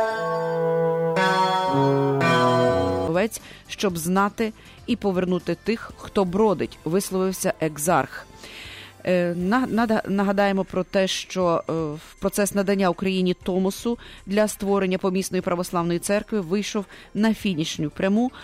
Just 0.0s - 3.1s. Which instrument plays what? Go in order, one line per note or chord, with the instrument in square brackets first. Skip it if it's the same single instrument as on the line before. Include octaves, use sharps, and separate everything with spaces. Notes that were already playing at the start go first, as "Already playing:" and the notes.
Already playing: [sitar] A3
[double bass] E3
[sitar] F#3
[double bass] C#3
[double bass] B2 [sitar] E3
[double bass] F#2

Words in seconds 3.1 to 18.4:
овець, щоб знати і повернути тих, хто бродить, висловився екзарх. Е, Нагадаємо про те, що е, в процес надання Україні Томосу для створення помісної православної церкви вийшов на фінішню пряму.